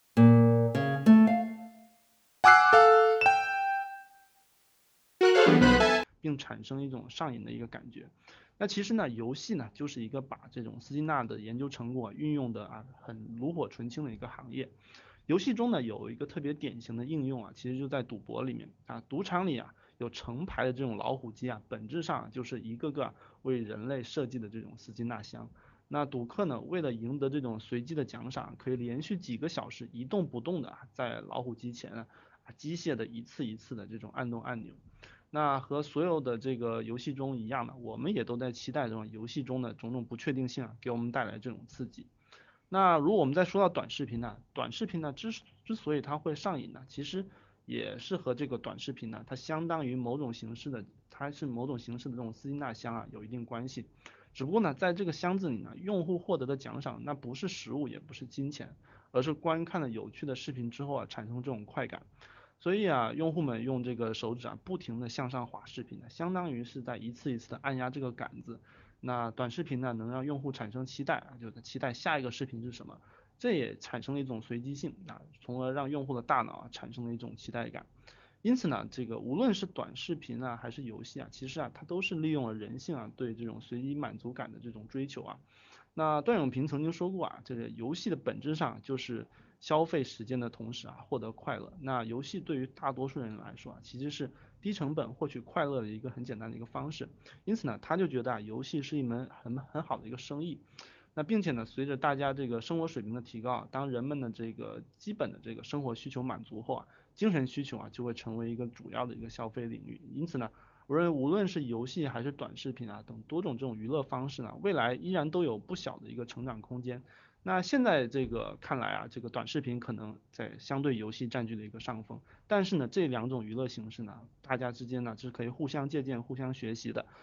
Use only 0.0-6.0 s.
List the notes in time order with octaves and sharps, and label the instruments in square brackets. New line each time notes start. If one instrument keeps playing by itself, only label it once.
[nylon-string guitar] A#2
C#3
A3
F5
[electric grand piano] F#5 G#5 D6 E6 F#6 C7
A4 F5
G5 E7
[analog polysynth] F#4 A#4 F#6
G#4 A4 C5 C#5 F5 F#6
E3 G3 B3 D4
B1 B3 B4 C5 B5 F#6
A4 E5 G#5 A5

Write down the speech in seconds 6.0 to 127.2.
并产生一种上瘾的一个感觉。那其实呢，游戏呢，就是一个把这种斯金纳的研究成果运用的啊很炉火纯青的一个行业。游戏中呢，有一个特别典型的应用啊，其实就在赌博里面啊，赌场里啊有成排的这种老虎机啊，本质上就是一个个为人类设计的这种斯金纳箱。那赌客呢，为了赢得这种随机的奖赏，可以连续几个小时一动不动的在老虎机前啊，机械的一次一次的这种按动按钮。那和所有的这个游戏中一样的，我们也都在期待这种游戏中的种种不确定性啊，给我们带来这种刺激。那如果我们再说到短视频呢，短视频呢之之所以它会上瘾呢，其实也是和这个短视频呢，它相当于某种形式的，它是某种形式的这种丝巾纳箱啊，有一定关系。只不过呢，在这个箱子里呢，用户获得的奖赏那不是食物，也不是金钱，而是观看了有趣的视频之后啊，产生这种快感。所以啊，用户们用这个手指啊，不停的向上滑视频呢，相当于是在一次一次的按压这个杆子。那短视频呢，能让用户产生期待啊，就是期待下一个视频是什么，这也产生了一种随机性啊，从而让用户的大脑啊产生了一种期待感。因此呢，这个无论是短视频啊，还是游戏啊，其实啊，它都是利用了人性啊对这种随机满足感的这种追求啊。那段永平曾经说过啊，这个游戏的本质上就是消费时间的同时啊，获得快乐。那游戏对于大多数人来说啊，其实是低成本获取快乐的一个很简单的一个方式。因此呢，他就觉得啊，游戏是一门很很好的一个生意。那并且呢，随着大家这个生活水平的提高，当人们的这个基本的这个生活需求满足后啊，精神需求啊就会成为一个主要的一个消费领域。因此呢，我认为无论是游戏还是短视频啊等多种这种娱乐方式呢，未来依然都有不小的一个成长空间。那现在这个看来啊，这个短视频可能在相对游戏占据了一个上风，但是呢，这两种娱乐形式呢，大家之间呢是可以互相借鉴、互相学习的。